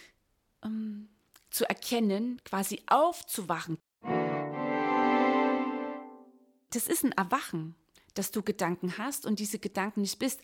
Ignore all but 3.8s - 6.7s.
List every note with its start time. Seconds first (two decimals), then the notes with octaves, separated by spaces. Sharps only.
4.05 D3 E3 A#3 F#4
4.52 B3 C4 D4 G4 A4 C5